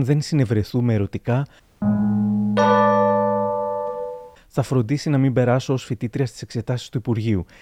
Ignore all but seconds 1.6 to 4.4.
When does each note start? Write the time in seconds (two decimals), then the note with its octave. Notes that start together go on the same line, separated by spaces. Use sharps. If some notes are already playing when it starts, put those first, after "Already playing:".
1.82 A2 G#3
2.57 B4 D5 A5